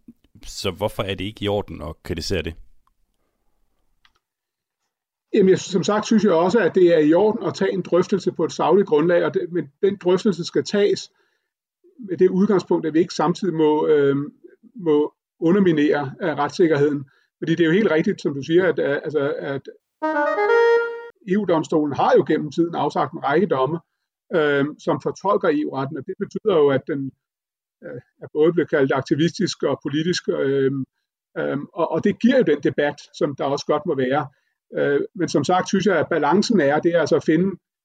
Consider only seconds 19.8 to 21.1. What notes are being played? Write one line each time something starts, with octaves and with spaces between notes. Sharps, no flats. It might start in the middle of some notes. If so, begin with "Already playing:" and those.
D#4
D4
D#5
G#4
A#4